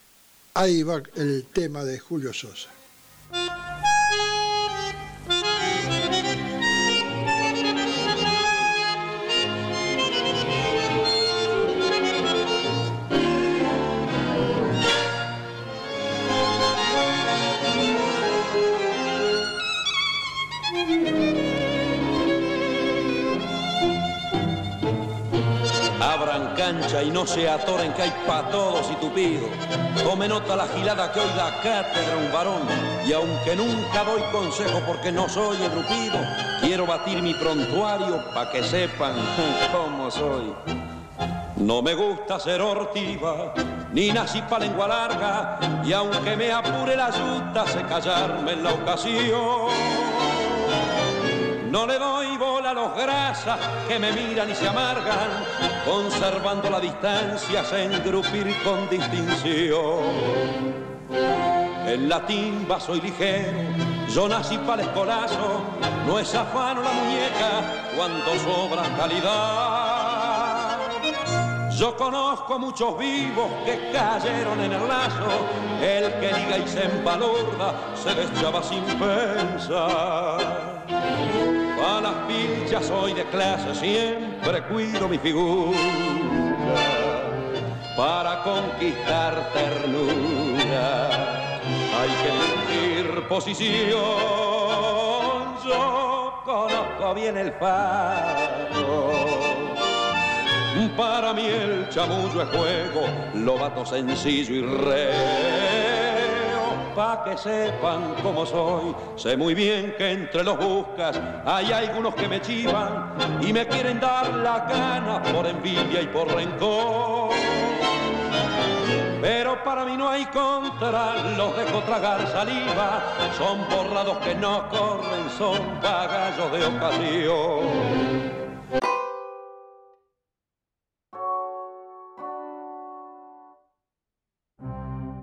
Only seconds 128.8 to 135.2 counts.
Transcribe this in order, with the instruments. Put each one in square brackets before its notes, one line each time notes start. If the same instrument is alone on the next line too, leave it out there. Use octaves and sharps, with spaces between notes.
[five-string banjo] G4 B4 C5
[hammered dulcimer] F#4 A4 C#5
D4 F#4 B5
[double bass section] C2 C3 G3 C4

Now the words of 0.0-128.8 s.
Ahí va el tema de Julio Sosa. Cancha y no se atoren que hay pa' todos y tupido. Tome nota la gilada que hoy da cátedra un varón. Y aunque nunca doy consejo porque no soy ebrupido, quiero batir mi prontuario pa' que sepan cómo soy. No me gusta ser hortiva, ni nací pa' lengua larga, y aunque me apure la yuta, sé callarme en la ocasión. No le doy bola a los grasas que me miran y se amargan, conservando la distancia, sé engrupir con distinción. En la timba soy ligero, yo nací para el escolazo, no es afano la muñeca cuando sobra calidad. Yo conozco muchos vivos que cayeron en el lazo, el que liga y se embalorda se deschaba sin pensar. A las pilchas soy de clase, siempre cuido mi figura para conquistar ternura. Hay que elegir posición. Yo conozco bien el faro. Para mí el chamullo es juego, lo vato sencillo y reo. Pa' que sepan cómo soy, sé muy bien que entre los buscas hay algunos que me chivan y me quieren dar la gana por envidia y por rencor. Pero para mí no hay contra, los dejo tragar saliva, son borrados que no corren, son pagallos de ocasión.